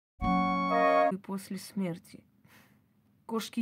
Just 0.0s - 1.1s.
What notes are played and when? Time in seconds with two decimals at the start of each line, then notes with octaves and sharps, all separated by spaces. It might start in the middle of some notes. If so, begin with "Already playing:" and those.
0.22 F#3 A#3 C#4 F#5 C#6
0.71 A#4 C#5 D#5 F5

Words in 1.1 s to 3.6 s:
и после смерти. Кошки